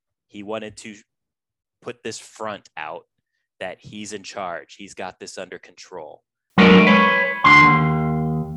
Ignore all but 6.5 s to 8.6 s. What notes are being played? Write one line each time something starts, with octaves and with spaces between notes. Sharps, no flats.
F#3 G#3 A3 D4 A#4 B4
B4 C#5
D2 D3 C6
D#2